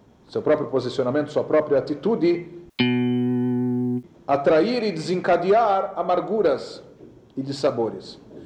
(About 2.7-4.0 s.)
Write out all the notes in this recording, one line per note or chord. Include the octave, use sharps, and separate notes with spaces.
B2